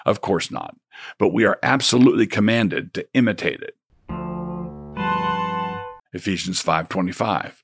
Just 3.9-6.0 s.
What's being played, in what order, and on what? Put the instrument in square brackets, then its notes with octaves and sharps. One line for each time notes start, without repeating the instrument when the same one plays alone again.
[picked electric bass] D2 [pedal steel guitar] F3
[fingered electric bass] G2 F3 G3 [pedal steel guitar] B4 [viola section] F#5 A5 C6